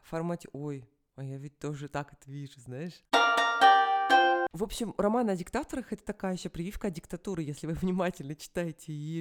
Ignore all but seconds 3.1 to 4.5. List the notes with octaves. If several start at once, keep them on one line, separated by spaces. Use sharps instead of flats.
G4 A#4 D5 F5 A#5
F5 A#5
G4 A#4 D5 G5
F4 C5 G5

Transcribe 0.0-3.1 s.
В формате «Ой, а я ведь тоже так это вижу, знаешь.